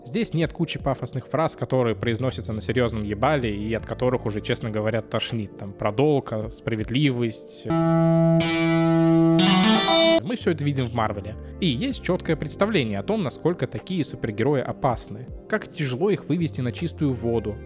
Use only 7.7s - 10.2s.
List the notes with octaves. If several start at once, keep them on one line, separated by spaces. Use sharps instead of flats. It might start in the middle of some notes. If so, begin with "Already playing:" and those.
Already playing: E3
E3
F#3
G3
F#3
A3
G4
E4